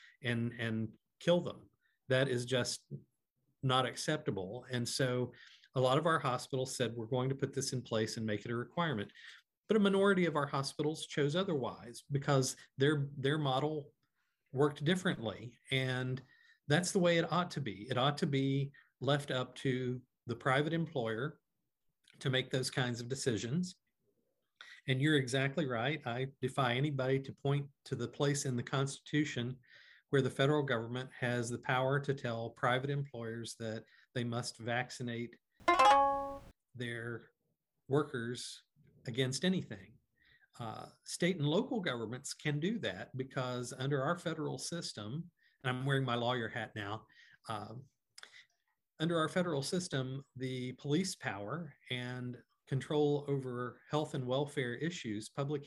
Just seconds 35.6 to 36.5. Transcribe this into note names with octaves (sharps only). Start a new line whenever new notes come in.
F4
F#4
C4
G#4
C#4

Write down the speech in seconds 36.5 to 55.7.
their workers against anything. Uh, state and local governments can do that because under our federal system, and I'm wearing my lawyer hat now. Uh, under our federal system, the police power and control over health and welfare issues, public